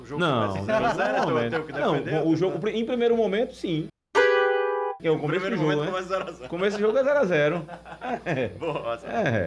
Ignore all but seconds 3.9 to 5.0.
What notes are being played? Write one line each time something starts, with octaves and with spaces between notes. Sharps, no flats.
G4 G#4 B4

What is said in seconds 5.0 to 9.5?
É o começo do jogo, né? Começa 0x0. Começo do jogo é 0x0. É. Boa, é.